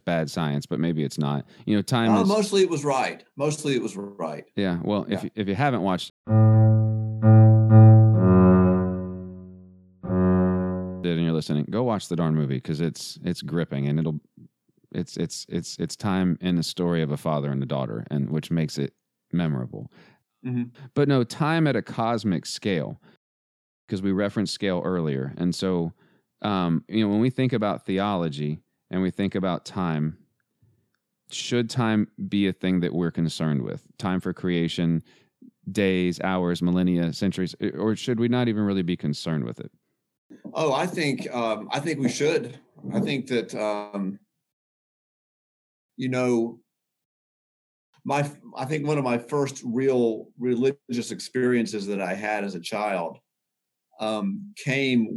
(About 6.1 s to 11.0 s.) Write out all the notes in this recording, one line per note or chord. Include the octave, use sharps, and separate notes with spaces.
A2
A2
A2
F#2
F#2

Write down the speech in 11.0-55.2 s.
it and you're listening, go watch the darn movie because it's it's gripping and it'll it's it's it's it's time in the story of a father and a daughter, and which makes it memorable. Mm-hmm. But no, time at a cosmic scale, because we referenced scale earlier, and so um, you know, when we think about theology and we think about time, should time be a thing that we're concerned with? Time for creation, days, hours, millennia, centuries, or should we not even really be concerned with it? Oh, I think um, I think we should. I think that um, you know, my I think one of my first real religious experiences that I had as a child um, came